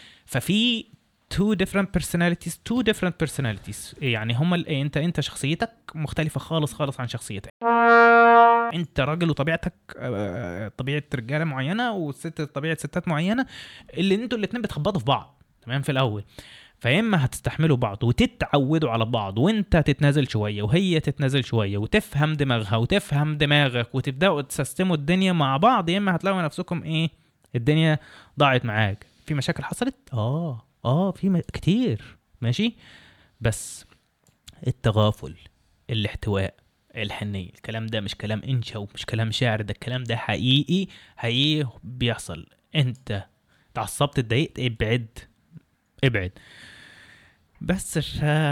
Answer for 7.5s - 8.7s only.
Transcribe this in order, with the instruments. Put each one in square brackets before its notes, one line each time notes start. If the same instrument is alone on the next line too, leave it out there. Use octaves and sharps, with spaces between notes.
[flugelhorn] A#3